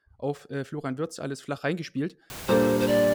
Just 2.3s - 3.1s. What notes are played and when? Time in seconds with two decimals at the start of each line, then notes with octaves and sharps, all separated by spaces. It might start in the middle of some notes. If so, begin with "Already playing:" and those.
2.48 A#2 G3 A#3 D4 A4 C5
2.80 C5
2.88 D5